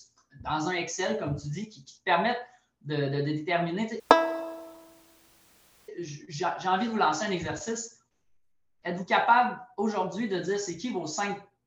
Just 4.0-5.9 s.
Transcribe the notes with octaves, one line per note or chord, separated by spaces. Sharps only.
E4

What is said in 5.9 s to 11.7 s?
J'ai envie de vous lancer un exercice Êtes-vous capable aujourd'hui de dire c'est qui vos cinq